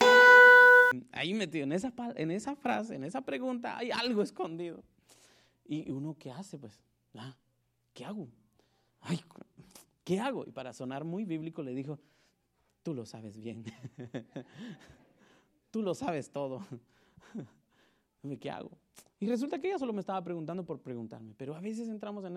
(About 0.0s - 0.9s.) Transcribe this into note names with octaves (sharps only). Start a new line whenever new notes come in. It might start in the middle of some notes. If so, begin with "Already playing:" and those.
B4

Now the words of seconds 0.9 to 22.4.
ahí metido en esa, en esa frase, en esa pregunta, hay algo escondido. Y uno, ¿qué hace? Pues, ah, ¿qué hago? Ay, ¿qué hago? Y para sonar muy bíblico le dijo, tú lo sabes bien. tú lo sabes todo. ¿Qué hago? Y resulta que ella solo me estaba preguntando por preguntarme, pero a veces entramos en